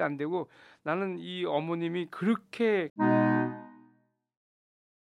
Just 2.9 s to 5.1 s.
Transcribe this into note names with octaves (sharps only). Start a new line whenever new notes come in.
B2 G#3 B3 D#4